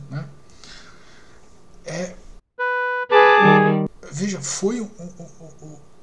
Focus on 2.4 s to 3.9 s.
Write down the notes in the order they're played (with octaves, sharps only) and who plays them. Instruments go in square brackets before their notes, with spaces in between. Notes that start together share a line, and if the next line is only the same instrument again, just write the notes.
[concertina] B4
[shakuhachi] G#4 [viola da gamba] B4 [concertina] A5 D6
[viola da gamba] D#3 G3